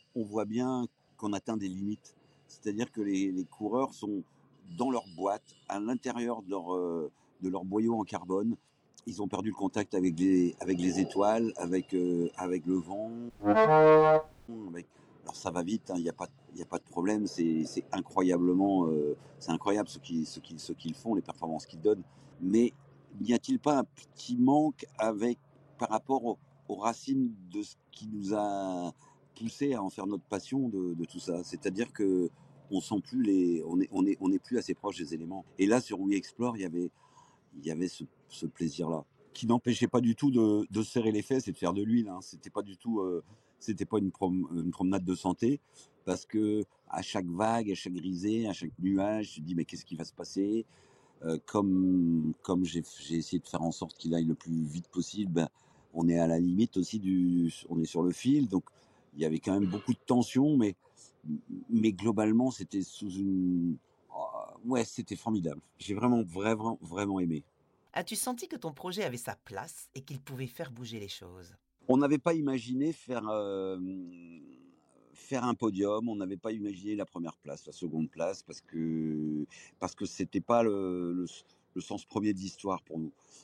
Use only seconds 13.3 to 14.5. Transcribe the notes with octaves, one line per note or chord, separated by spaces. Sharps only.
G#2
A3
D#3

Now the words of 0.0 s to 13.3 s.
on voit bien qu'on atteint des limites. C'est-à-dire que les, les, coureurs sont dans leur boîte, à l'intérieur de leur, euh, de leur boyau en carbone. Ils ont perdu le contact avec les, avec les étoiles, avec, euh, avec le vent.